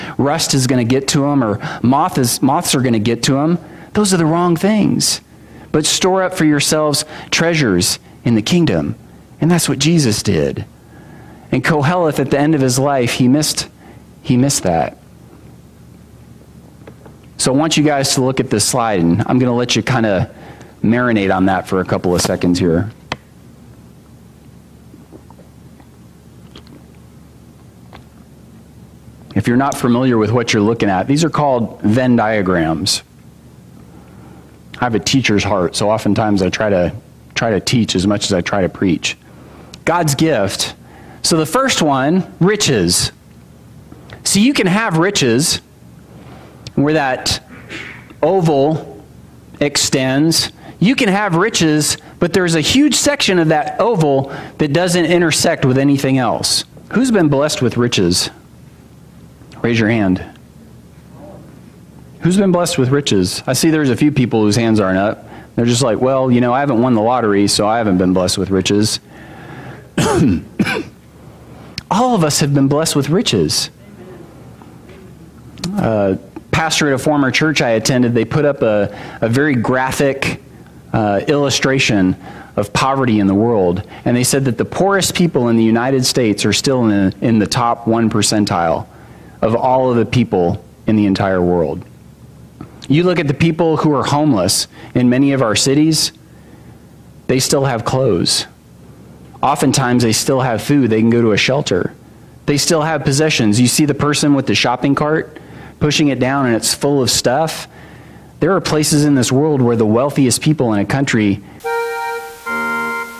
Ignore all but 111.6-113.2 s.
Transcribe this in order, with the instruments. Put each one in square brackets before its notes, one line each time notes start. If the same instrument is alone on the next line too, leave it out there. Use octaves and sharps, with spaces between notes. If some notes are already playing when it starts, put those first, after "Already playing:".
[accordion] A#4 G5
[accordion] D#2 [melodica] A#4 C6